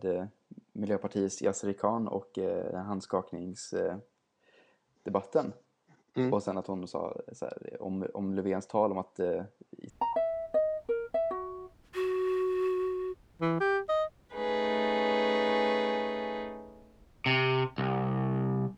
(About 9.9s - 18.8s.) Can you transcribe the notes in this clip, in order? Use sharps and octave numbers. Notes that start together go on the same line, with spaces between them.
A#5
E5
D#5
A#4
E5
F#4
F#4
E3
G4
D#5
A3 C#4 D#4 G#4 B4
C3
C2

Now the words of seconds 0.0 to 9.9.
eh, Miljöpartiets Yasser Khan och handskakningsdebatten. Debatten. Mm. Och sen att hon sa här, om, om Löfvens tal om att i